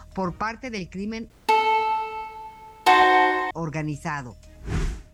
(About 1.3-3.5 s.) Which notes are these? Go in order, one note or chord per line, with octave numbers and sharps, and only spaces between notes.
A4
D#4 F#4 C5 A5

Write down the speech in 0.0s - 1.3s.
por parte del crimen